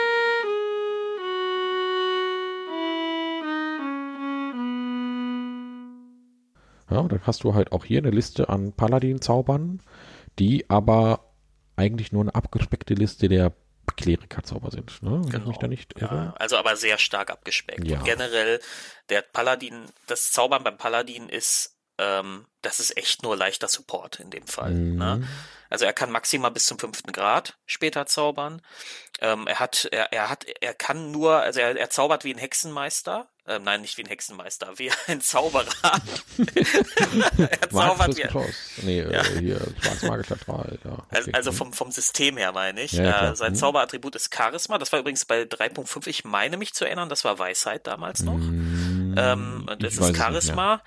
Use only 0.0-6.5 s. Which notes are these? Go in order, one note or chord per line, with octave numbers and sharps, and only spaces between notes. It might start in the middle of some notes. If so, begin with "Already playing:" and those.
Already playing: A#4
G#4
F#4
E4
D#4
C#4
C#4
B3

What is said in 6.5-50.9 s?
Ja, und dann hast du halt auch hier eine Liste an Paladin-Zaubern, die aber eigentlich nur eine abgespeckte Liste der Kleriker-Zauber sind. Ne? Wenn ich mich da nicht irre. Genau. Ja, also aber sehr stark abgespeckt. Ja. Und generell, der Paladin, das Zaubern beim Paladin ist, ähm, das ist echt nur leichter Support in dem Fall. Mhm. Ne? Also er kann maximal bis zum fünften Grad später zaubern. Ähm, er hat, er, er hat, er kann nur, also er, er zaubert wie ein Hexenmeister. Ähm, nein, nicht wie ein Hexenmeister, wie ein Zauberer. er zaubert wie, Geschoss. Nee, äh, hier, schwarzmagischer Strahl. Ja, also, okay. also vom, vom System her meine ich. Ja, ja, äh, sein Mhm. Zauberattribut ist Charisma. Das war übrigens bei 3.5, ich meine mich zu erinnern, das war Weisheit damals noch. Mm, Ähm, und das weiß ist nicht Charisma.